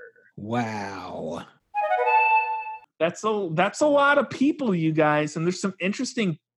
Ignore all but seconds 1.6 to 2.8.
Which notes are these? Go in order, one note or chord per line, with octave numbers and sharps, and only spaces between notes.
G#5
D#5
F#5
B4
A5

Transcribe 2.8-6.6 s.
That's a that's a lot of people, you guys, and there's some interesting